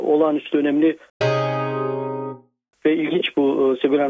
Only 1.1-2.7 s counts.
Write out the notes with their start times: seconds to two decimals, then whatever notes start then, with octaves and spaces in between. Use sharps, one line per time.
1.21 C3 C#4 D#4 G#4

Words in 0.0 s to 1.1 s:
olağanüstü önemli